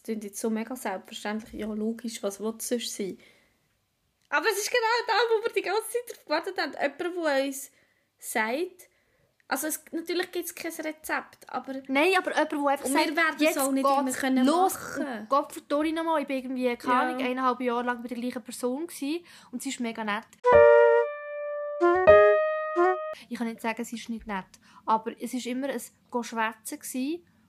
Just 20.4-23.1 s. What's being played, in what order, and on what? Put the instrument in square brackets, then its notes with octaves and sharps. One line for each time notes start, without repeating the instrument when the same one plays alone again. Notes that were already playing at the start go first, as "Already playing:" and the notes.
[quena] B4
[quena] A#4 [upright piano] D5
[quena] F4
F#4
[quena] G#4 [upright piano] D#5
[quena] F4
F#4